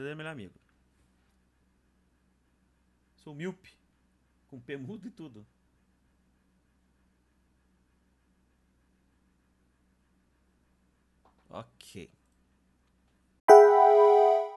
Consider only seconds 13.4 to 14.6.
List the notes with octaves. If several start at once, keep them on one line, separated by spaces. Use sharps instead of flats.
G#4 E5 F#5 G5 B5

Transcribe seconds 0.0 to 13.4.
melhor amigo. Sou míope. Com P mudo e tudo. Ok.